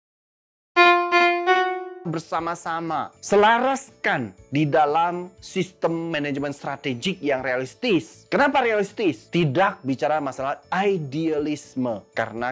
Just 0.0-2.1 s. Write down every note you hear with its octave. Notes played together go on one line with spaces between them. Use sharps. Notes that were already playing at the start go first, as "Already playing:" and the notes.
F4
F4
F#4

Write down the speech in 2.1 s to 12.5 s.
bersama-sama selaraskan di dalam sistem manajemen strategik yang realistis. Kenapa realistis? Tidak bicara masalah idealisme. Karena